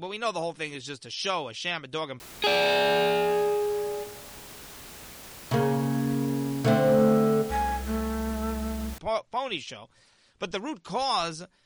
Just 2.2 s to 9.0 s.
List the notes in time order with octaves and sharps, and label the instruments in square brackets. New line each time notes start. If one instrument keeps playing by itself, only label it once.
[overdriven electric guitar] G#4 D5
[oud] C#3 A#3
D3 A3 C4
[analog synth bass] C2 [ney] G#5
[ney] A3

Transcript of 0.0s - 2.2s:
But we know the whole thing is just a show, a sham, a dog and